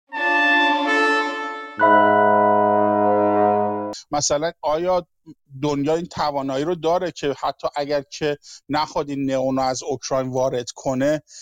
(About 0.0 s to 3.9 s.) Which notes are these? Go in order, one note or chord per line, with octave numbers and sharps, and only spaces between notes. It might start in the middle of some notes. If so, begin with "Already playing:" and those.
C#4 D4 F4 A5
A4
G#2 E5 B5 F#6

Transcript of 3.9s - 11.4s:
مثلا آیا دنیا این توانایی رو داره که حتی اگر که نخواد این نئون از اوکراین وارد کنه